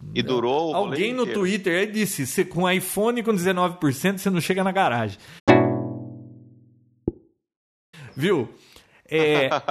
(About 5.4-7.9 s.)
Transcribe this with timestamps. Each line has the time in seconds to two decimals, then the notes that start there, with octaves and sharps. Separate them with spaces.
5.48 G#2 B2 C#4 D4 E4 F#4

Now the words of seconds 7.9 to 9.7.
Viu? É,